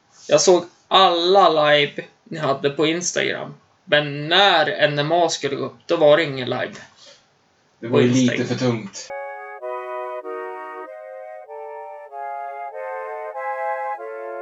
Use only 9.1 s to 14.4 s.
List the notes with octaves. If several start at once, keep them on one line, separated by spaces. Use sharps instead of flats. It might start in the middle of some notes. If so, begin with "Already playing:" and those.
Already playing: G#4 C#5 F#5
F#4 B4 D#5
D#4 F#4 A#4
C5 D#5 F#5
A4 D5 G5 A#5
G#4 C#5 F5 G#5
A4 C5 D#5 F#5
C5 E5 G#5
F4 A4 C#5 E5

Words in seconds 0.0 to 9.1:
Jag såg alla live ni hade på Instagram. Men när NMA skulle upp, då var det ingen live. Det var ju lite för tungt.